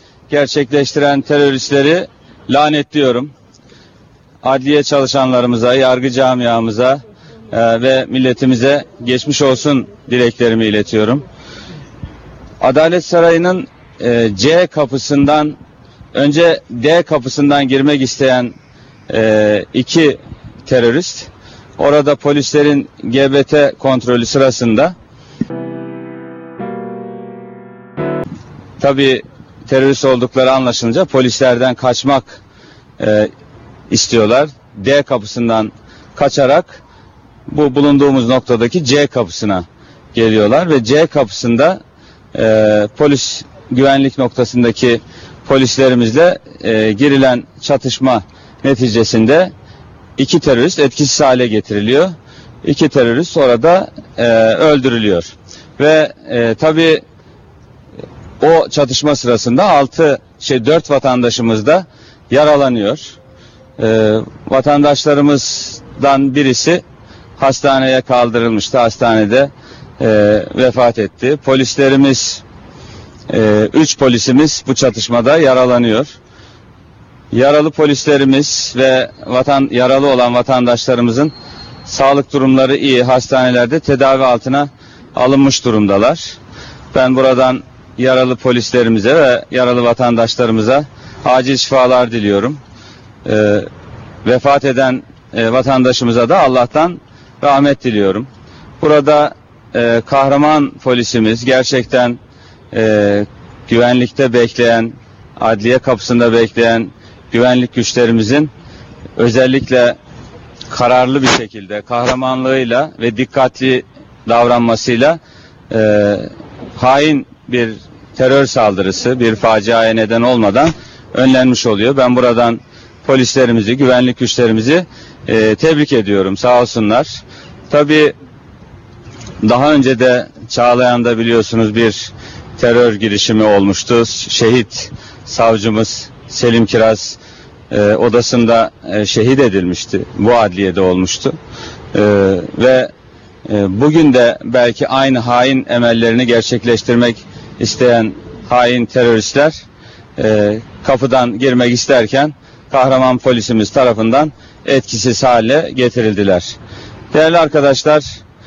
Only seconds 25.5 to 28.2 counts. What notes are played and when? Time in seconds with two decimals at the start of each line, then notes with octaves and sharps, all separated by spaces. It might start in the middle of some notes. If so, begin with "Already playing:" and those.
Already playing: C3 E3 G3 B3
26.58 B2 G3 A#3
27.97 D3 F#3 B3 E4